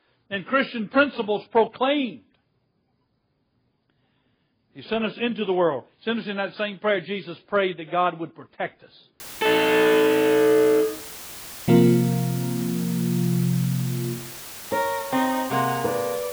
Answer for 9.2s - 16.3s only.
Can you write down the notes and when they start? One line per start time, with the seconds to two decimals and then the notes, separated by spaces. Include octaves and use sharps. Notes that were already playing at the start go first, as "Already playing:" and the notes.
9.42 D#4 A4
11.68 C3 F3 A#3 F4
14.72 A#4 C#5
15.13 C4 D#4
15.50 C3 G#3 A#3 F#5
15.84 B4 D5